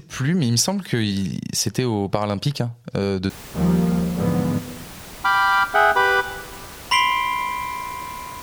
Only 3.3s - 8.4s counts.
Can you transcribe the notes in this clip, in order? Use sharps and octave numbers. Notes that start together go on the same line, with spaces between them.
D#2 F3 G3 A#3
G#2 D3 E3 F3 G#3 B3
G5 B5 D6 F6
G#4 E5 F#5 G5
G4 B4 B5 D6
B5 C6 B6 C7 D7 G7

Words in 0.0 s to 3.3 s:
plus, mais il me semble que c'était aux Paralympiques hein, euh, de